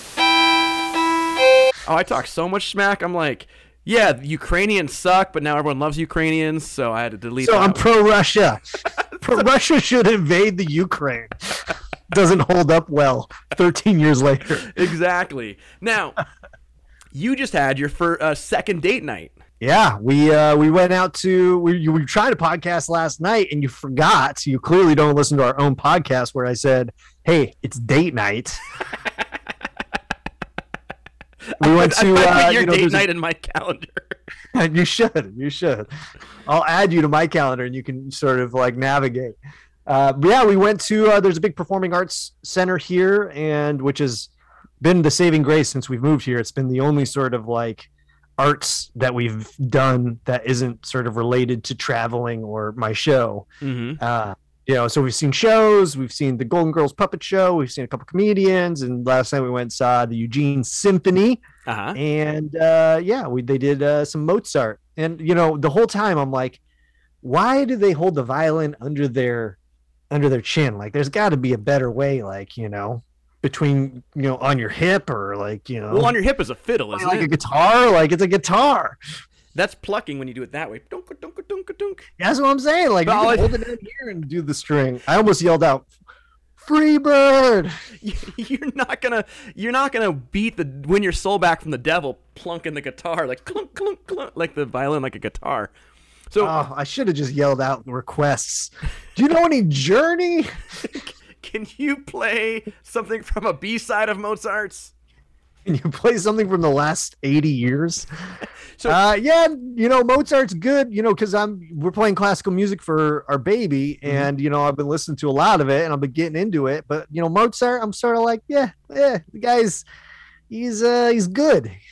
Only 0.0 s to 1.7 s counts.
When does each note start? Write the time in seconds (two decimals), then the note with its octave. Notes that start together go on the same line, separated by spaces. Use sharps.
0.16 E4 G5
0.93 E4
1.36 C5 G5